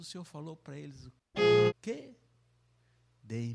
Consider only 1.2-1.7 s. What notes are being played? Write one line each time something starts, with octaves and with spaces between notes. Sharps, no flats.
A#2 F3 G#3 G#4